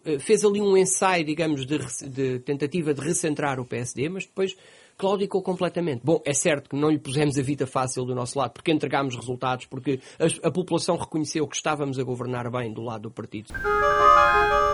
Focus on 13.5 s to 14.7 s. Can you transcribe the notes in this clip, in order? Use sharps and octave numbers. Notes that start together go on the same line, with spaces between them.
G6
G#4 F6
D5 G#6
G6
F4 D#6
G#5 F6
G6
G#4
G6
D5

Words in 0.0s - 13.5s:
uh, fez ali um ensaio, digamos, de, de, tentativa de recentrar o PSD, mas depois claudicou completamente. Bom, é certo que não lhe pusemos a vida fácil do nosso lado, porque entregámos resultados, porque a, a população reconheceu que estávamos a governar bem do lado do Partido